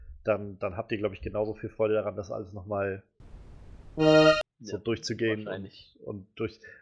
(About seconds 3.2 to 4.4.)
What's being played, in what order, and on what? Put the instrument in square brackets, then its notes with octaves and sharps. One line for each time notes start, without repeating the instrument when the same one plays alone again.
[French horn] D#3 [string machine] D#5 F6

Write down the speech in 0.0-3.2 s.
dann, dann habt ihr, glaube ich, genauso viel Freude daran, das alles nochmal